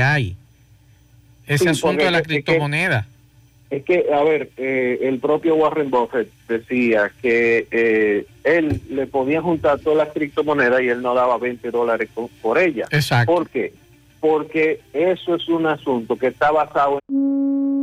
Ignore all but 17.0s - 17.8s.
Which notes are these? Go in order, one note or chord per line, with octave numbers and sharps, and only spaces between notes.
C#4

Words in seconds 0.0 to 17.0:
hay. Ese Sí, asunto de la es que- criptomoneda. Es que, a ver, eh, el propio Warren Buffett decía que eh, él le podía juntar todas las criptomonedas y él no daba 20 dólares por, ellas. Exacto. ¿Por qué? Porque eso es un asunto que está basado